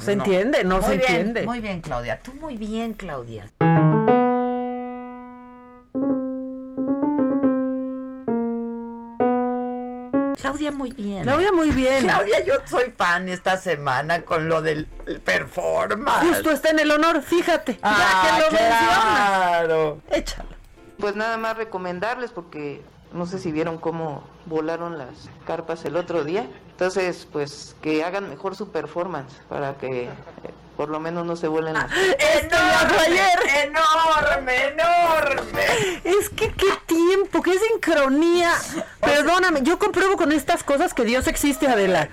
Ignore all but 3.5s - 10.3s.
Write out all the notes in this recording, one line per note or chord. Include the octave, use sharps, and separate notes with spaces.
E3
D#3
A3
B3
C4
C#4
C4
C4
C#4
D4
C4
C#4
C4
A#3
B3
C#4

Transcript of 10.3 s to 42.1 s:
Claudia, muy bien. Claudia, muy bien. Claudia, yo soy fan esta semana con lo del performance. Justo está en el honor, fíjate. Ah, ya que lo claro. mencionas. Échalo. Pues nada más recomendarles porque no sé si vieron cómo volaron las carpas el otro día. Entonces, pues que hagan mejor su performance para que eh, por lo menos no se vuelen las ¡Enorme! ¡Enorme! ¡Enorme! Es que qué tiempo, qué sincronía. Perdóname, yo compruebo con estas cosas que Dios existe, Adela.